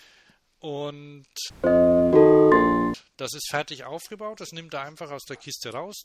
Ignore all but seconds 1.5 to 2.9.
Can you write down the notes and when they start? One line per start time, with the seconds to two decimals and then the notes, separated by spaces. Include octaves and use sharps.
1.64 F2 C5 D#5
2.13 D#3 F#4 A4
2.52 A#1 C6 A6